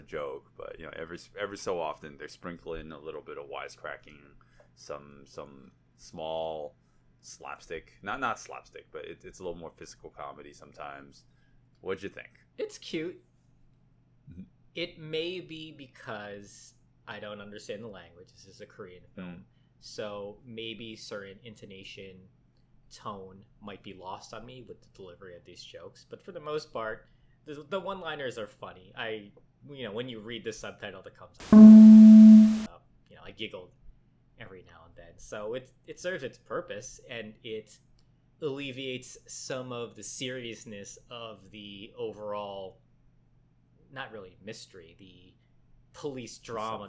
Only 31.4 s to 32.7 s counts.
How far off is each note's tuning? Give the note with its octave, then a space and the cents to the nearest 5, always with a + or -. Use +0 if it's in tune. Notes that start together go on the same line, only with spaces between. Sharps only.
A3 -20